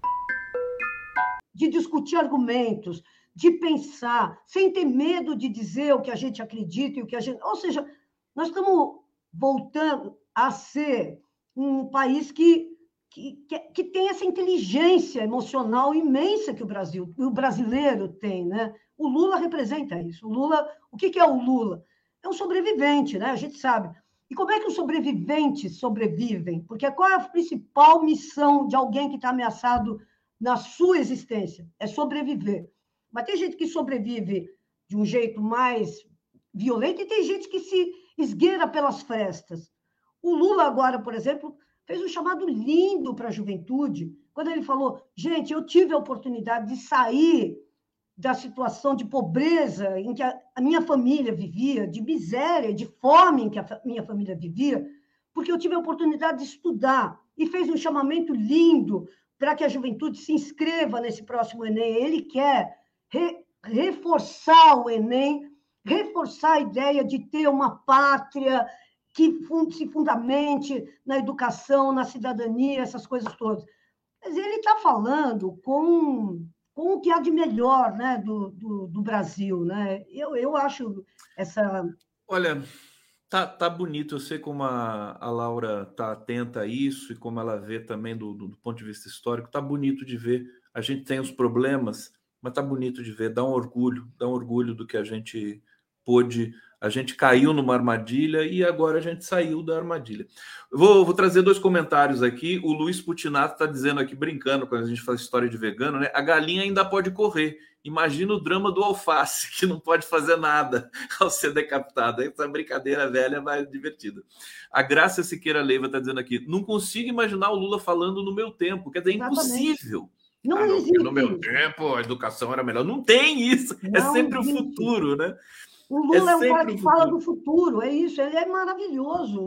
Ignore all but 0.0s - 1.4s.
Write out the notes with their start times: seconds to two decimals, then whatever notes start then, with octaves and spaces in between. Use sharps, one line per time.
0.04 B5
0.29 G6 A6 C7
0.54 B4
0.80 D#6 F6 A6 C7 D#7
1.16 F#5 A5 B5 F#6 G6 C7